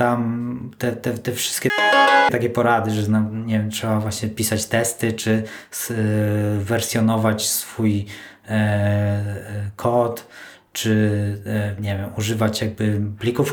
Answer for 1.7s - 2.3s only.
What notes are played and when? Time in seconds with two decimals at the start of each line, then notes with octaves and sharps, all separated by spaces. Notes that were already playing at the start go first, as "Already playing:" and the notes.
Already playing: G#4
1.78 G#3
1.92 C#4
2.07 C#4 B4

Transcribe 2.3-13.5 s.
takie porady, że nie wiem, trzeba właśnie pisać testy, czy e, wersjonować swój e, kod, czy e, nie wiem, używać jakby plików